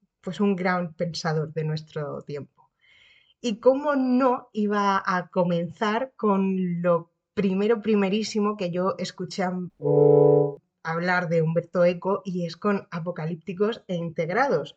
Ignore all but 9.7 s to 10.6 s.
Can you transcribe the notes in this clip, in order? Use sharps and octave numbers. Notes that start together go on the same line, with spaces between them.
D3 G#4 A4 B4